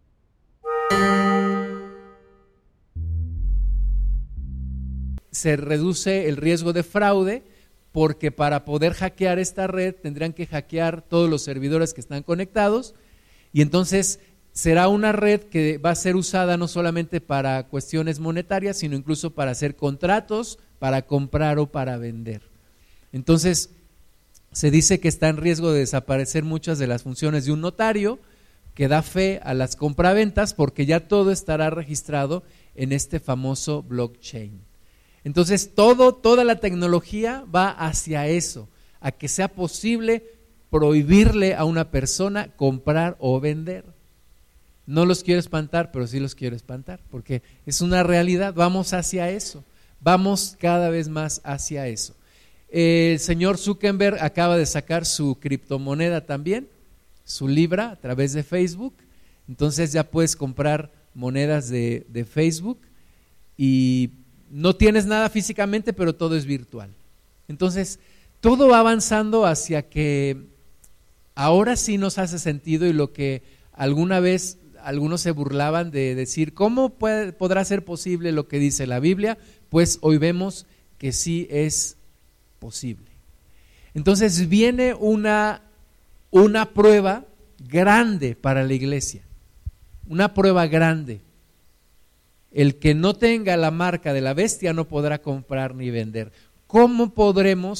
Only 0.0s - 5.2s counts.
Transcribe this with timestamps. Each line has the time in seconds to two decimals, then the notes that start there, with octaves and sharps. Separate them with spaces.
0.64 A#4 G5 D#6
0.91 G3
2.96 E2
3.37 F#1
4.37 C2